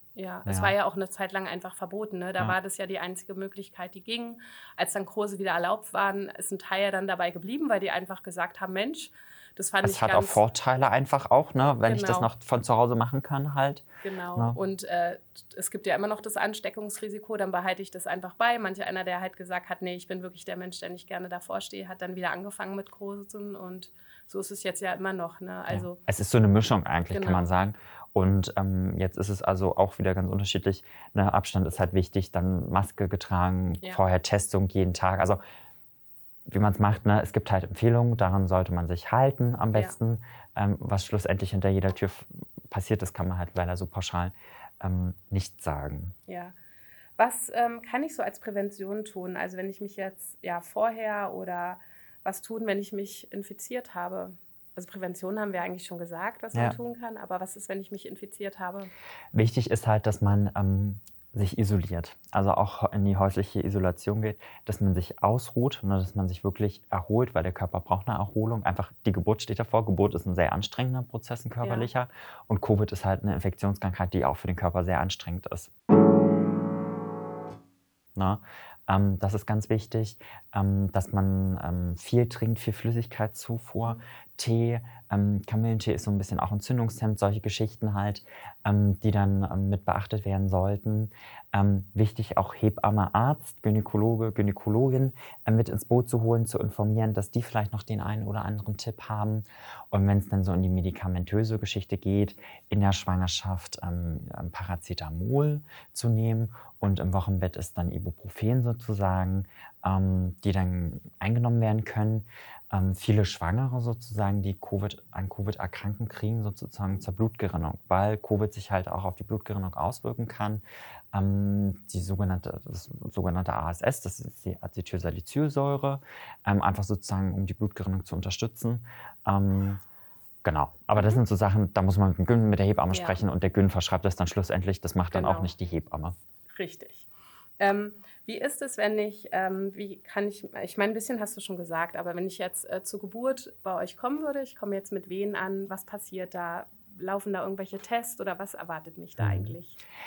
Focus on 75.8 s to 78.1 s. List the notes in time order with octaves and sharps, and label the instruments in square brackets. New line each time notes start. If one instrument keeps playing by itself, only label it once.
[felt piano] G#2 E3 F#3 G#3 A3 C#4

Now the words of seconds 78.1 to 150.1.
Ne? Ähm, das ist ganz wichtig, ähm, dass man ähm, viel trinkt, viel Flüssigkeitszufuhr, Tee. Ähm, Kamillentee ist so ein bisschen auch Entzündungshemd, solche Geschichten halt, ähm, die dann ähm, mit beachtet werden sollten. Ähm, wichtig auch Hebamme, Arzt, Gynäkologe, Gynäkologin äh, mit ins Boot zu holen, zu informieren, dass die vielleicht noch den einen oder anderen Tipp haben. Und wenn es dann so in die medikamentöse Geschichte geht, in der Schwangerschaft ähm, Paracetamol zu nehmen und im Wochenbett ist dann Ibuprofen sozusagen, ähm, die dann eingenommen werden können. Ähm, viele Schwangere sozusagen, die COVID, an Covid erkranken, kriegen sozusagen zur Blutgerinnung, weil Covid sich halt auch auf die Blutgerinnung auswirken kann. Ähm, die sogenannte, das sogenannte ASS, das ist die Acetylsalicylsäure, ähm, einfach sozusagen, um die Blutgerinnung zu unterstützen. Ähm, Genau. Aber das sind so Sachen, da muss man mit dem Gyn, mit der Hebamme ja. sprechen und der Gyn verschreibt das dann schlussendlich. Das macht dann genau. auch nicht die Hebamme. Richtig. Ähm, wie ist es, wenn ich, ähm, wie kann ich, ich meine, ein bisschen hast du schon gesagt, aber wenn ich jetzt äh, zur Geburt bei euch kommen würde, ich komme jetzt mit wen an, was passiert da? Laufen da irgendwelche Tests oder was erwartet mich da mhm. eigentlich?